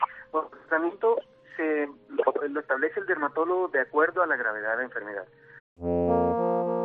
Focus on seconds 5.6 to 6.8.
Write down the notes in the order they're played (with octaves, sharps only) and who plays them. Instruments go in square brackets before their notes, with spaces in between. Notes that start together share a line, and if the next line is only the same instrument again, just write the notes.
[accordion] F2
A#3
F3
A#3